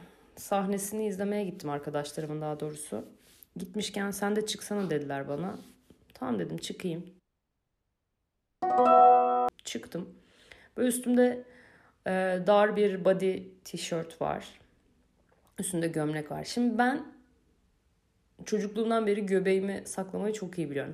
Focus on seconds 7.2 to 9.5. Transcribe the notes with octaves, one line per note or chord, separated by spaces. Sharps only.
F#4
D#5
B3
E5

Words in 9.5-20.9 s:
Çıktım. Böyle üstümde e, dar bir body tişört var. Üstünde gömlek var. Şimdi ben çocukluğumdan beri göbeğimi saklamayı çok iyi biliyorum.